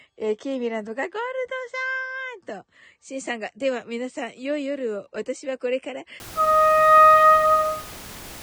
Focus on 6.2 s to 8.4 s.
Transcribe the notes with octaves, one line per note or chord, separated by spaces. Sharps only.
D#5 D#6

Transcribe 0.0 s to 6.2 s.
えーキービランドがゴールドさんと、シンさんが、では皆さん、良い夜を、私はこれから、